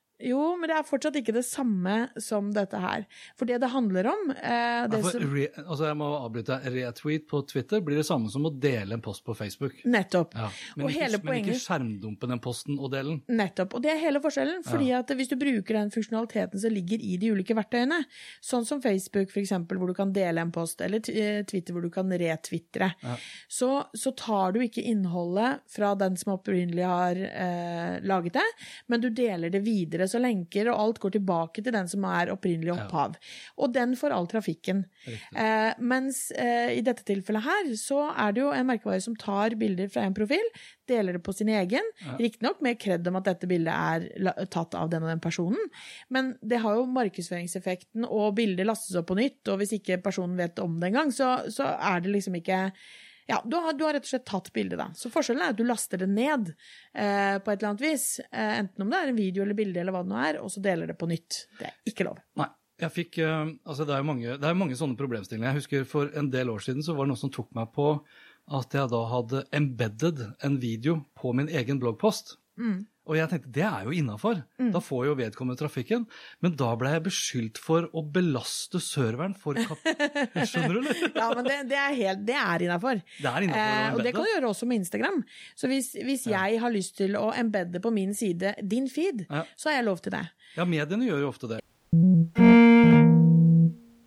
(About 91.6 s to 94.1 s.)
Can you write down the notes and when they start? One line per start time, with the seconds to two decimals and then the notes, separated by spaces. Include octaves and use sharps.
91.93 E3
92.03 F#3
92.14 E3
92.38 F#3 A#3
92.84 E3
92.94 D#3
93.03 E3